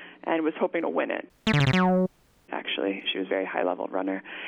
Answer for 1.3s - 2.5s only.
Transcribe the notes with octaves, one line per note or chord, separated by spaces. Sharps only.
A3
D3
C#3
C3
F#3